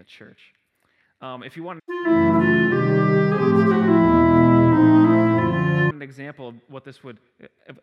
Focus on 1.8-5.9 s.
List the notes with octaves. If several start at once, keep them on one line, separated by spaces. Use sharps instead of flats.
F4
F#2 C#3 E3 A3 E4
E4
F4
C3 D#3 G3 G4
G#4
A2 F3 A3 C4 G4
G4
G4
F#4
E4
E2 B2 G#3
A#2 F3 A3 C4 D#4
E4
F#2 D3 F3 F4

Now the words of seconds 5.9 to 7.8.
an example of what this would,